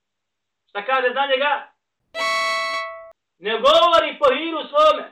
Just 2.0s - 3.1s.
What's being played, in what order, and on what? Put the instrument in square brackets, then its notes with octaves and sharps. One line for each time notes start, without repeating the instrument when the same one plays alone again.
[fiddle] E5 C#6